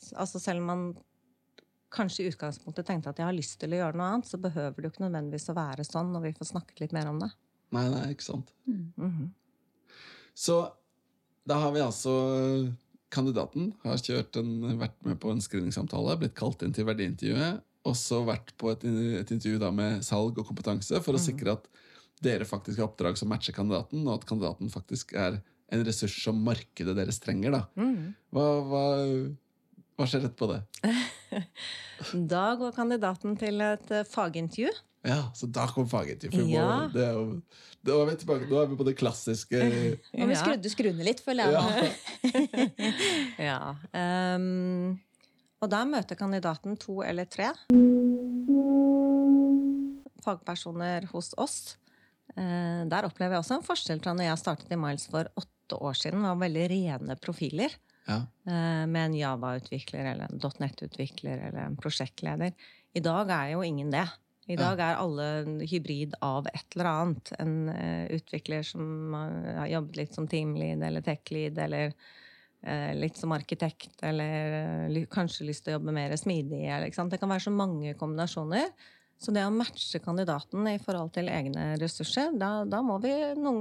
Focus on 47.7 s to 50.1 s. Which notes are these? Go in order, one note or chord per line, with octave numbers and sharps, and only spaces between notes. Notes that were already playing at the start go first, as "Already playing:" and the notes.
Already playing: B3
C#4